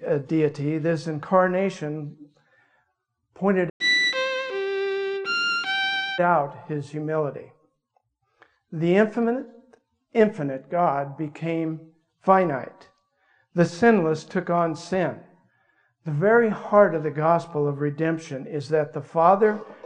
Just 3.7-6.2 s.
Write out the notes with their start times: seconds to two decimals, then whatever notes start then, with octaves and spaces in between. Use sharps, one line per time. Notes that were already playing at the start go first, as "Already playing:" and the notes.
3.82 B6
4.15 C5
4.52 G4
5.26 F6
5.66 G5